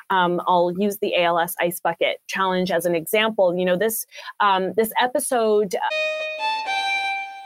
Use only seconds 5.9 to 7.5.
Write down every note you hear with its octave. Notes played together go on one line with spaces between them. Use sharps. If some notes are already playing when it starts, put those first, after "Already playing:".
Already playing: D#5
A5
G5